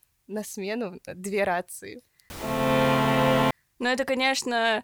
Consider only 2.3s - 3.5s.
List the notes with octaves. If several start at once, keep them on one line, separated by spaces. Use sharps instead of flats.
C#3 F3 A3 C4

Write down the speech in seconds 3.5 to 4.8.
Но это, конечно...